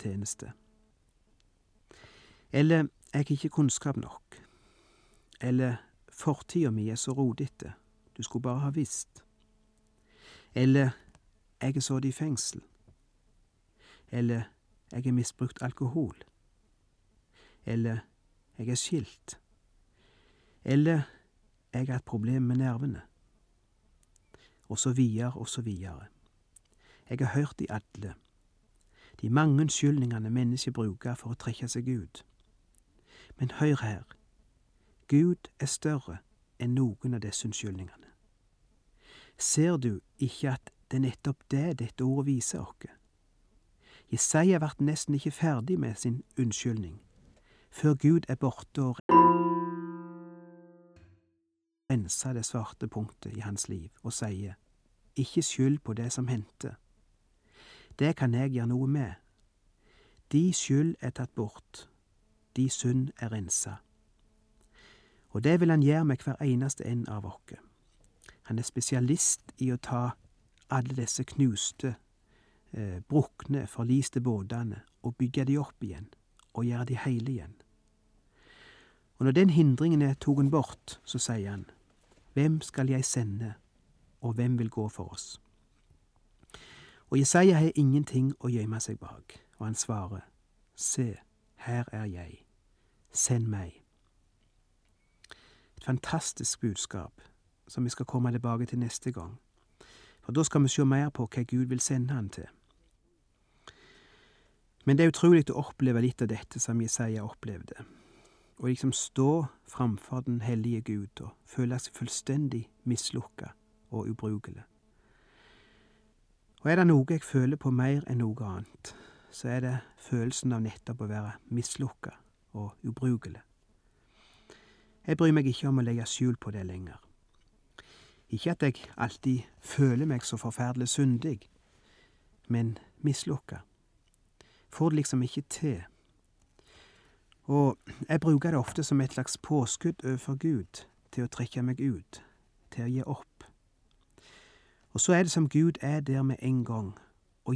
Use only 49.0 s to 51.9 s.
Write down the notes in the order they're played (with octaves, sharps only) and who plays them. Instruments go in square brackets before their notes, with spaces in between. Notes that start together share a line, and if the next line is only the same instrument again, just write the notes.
[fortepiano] F3 [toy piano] E4 B5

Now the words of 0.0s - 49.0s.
tjeneste. Eller jeg har ikke kunnskap nok. Eller fortida mi er så rodete, du skulle bare ha visst. Eller jeg er sittet i fengsel. Eller jeg har misbrukt alkohol. Eller jeg er skilt. Eller jeg har et problem med nervene. Og så videre og så videre. Jeg har hørt de alle, de mange unnskyldningene mennesker bruker for å trekke seg ut. Men hør her, Gud er større enn noen av disse unnskyldningene. Ser du ikke at det er nettopp det dette ordet viser oss? Jesaja ble nesten ikke ferdig med sin unnskyldning før Gud er borte og